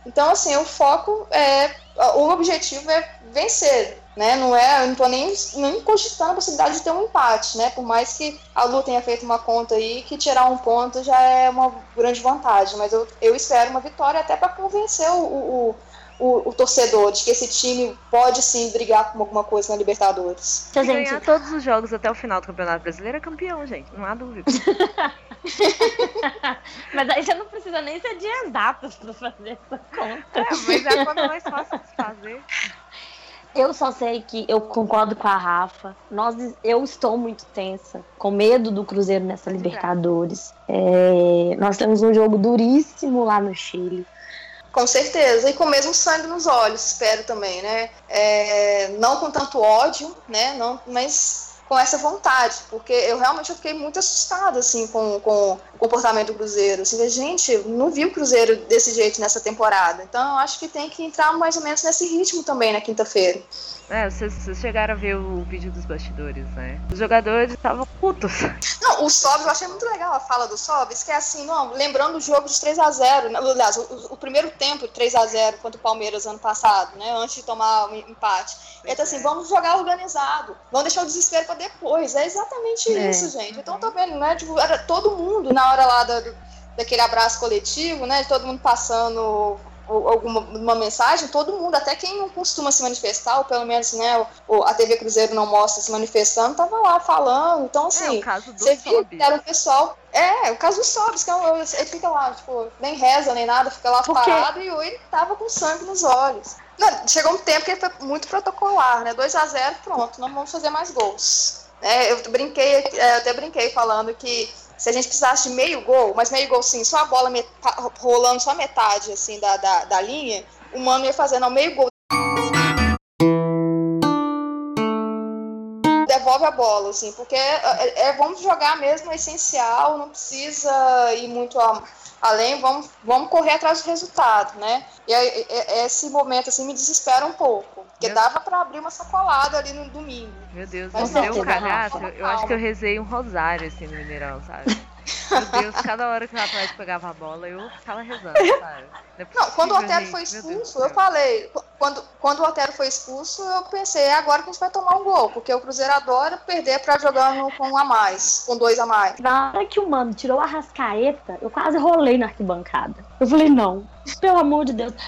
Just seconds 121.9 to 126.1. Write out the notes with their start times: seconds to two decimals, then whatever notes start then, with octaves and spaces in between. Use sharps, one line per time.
122.11 G2 C#3 B3 C#6 D6 C#7
122.36 A#4
122.53 B2 D#3 E4 F#4 D6 F6 F#6 B6
122.77 D#2 B2 F#3 A3 B3 D6
123.20 E3
124.02 D4
124.77 A3
125.84 D#4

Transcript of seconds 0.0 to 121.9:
Então, assim, o foco é, o objetivo é vencer, né? Não é, eu não estou nem, nem cogitando a possibilidade de ter um empate, né? Por mais que a Lu tenha feito uma conta aí que tirar um ponto já é uma grande vantagem, mas eu, eu espero uma vitória até para convencer o, o, o, o, torcedor de que esse time pode sim brigar com alguma coisa na Libertadores. Se ganhar todos os jogos até o final do Campeonato Brasileiro é campeão, gente, não há dúvida. mas aí já não precisa nem ser dias datas para fazer essa conta. É, mas é quando é mais fácil de fazer. Eu só sei que eu concordo com a Rafa. Nós, eu estou muito tensa, com medo do Cruzeiro nessa Libertadores. É, nós temos um jogo duríssimo lá no Chile. Com certeza, e com o mesmo sangue nos olhos, espero também, né? É, não com tanto ódio, né? Não, mas com essa vontade, porque eu realmente fiquei muito assustada assim com, com o comportamento do Cruzeiro. Assim, gente, não vi o Cruzeiro desse jeito nessa temporada. Então eu acho que tem que entrar mais ou menos nesse ritmo também na quinta-feira. É, vocês, vocês chegaram a ver o vídeo dos bastidores, né? Os jogadores estavam putos. Não, o Sobs, eu achei muito legal a fala do Sobs, que é assim, não, lembrando o jogo de 3 a 0 né? aliás, o, o, primeiro tempo de 3 a 0 contra o Palmeiras ano passado, né? Antes de tomar o um empate. Ele tá assim, é. vamos jogar organizado, vamos deixar o desespero para depois. É exatamente é. isso, gente. Então tô vendo, né? Tipo, era todo mundo na hora lá da, daquele abraço coletivo, né? Todo mundo passando alguma uma mensagem, todo mundo, até quem não costuma se manifestar, ou pelo menos né, o, a TV Cruzeiro não mostra se manifestando, tava lá falando. Então, assim, é, você viu que era um pessoal. É, o caso do Sobs, que é ele fica lá, tipo, nem reza nem nada, fica lá parado e ele tava com sangue nos olhos. Não, chegou um tempo que ele foi muito protocolar, né? 2 a 0 pronto, não vamos fazer mais gols. É, eu brinquei, é, eu até brinquei falando que se a gente precisasse de meio gol, mas meio gol sim, só a bola rolando só metade assim da, da, da, linha, o mano ia fazendo ao meio gol,